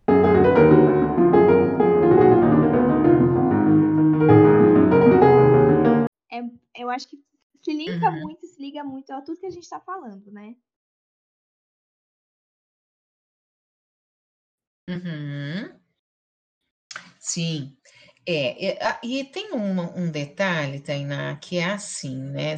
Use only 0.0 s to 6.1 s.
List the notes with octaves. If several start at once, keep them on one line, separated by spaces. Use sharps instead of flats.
F#2 G#4
D2 G#4
F#4
D3 B4
D#2 A#4
D3 F#4
D2
D3
F3 F4
F#2 G#4
G#1 A#4
F#2
F3 G#4
D#2
F4
B1 F#4
G#4
F#4
A#2
F4
D#2 D#4
D4
D3
A#3
D2 B3
D3 D#4
F1 F4
F2
G#1
G#2
D#3
D#3
D#3
D#3
A#4
A#1 G#4
G#2
F3
F#2
F#1 A#4
A#4
F2
F#4
F1 G#4
D#2
D#2
D3
A#3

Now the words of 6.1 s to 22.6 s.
é, eu acho que se liga uhum. muito, se liga muito a tudo que a gente está falando, né? Uhum. Sim. É, é, e tem um, um detalhe, Tainá, que é assim, né?